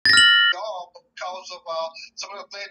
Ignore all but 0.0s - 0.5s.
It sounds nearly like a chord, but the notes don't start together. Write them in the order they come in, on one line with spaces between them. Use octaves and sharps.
A6 A#6 F6 F#7